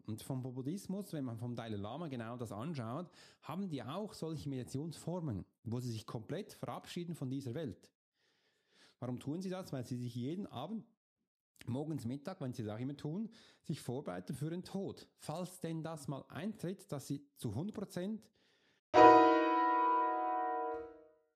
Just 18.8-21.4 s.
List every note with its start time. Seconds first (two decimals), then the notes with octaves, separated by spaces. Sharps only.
18.94 D#4 E4 F#4 A#4 B4 D#5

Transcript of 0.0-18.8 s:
Und vom Buddhismus, wenn man vom Dalai Lama genau das anschaut, haben die auch solche Meditationsformen, wo sie sich komplett verabschieden von dieser Welt. Warum tun sie das? Weil sie sich jeden Abend morgens Mittag, wenn sie das auch immer tun, sich vorbereiten für den Tod. Falls denn das mal eintritt, dass sie zu 100%